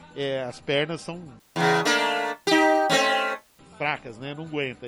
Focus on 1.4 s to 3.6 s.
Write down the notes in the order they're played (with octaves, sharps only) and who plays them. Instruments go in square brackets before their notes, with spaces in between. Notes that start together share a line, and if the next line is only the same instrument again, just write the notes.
[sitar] E2 C#3
A3 A#3 D4
D#4 G4
A3 C4 C#4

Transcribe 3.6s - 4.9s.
fracas, né? Não aguenta.